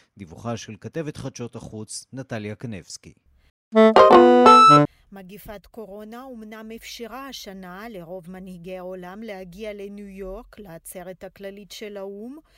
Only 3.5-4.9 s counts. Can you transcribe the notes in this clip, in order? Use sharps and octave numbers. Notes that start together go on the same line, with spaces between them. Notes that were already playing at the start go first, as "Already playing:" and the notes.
A3
G4 A#4 C5 D#5
B3 F4 F#4 A4
A4 E6
D3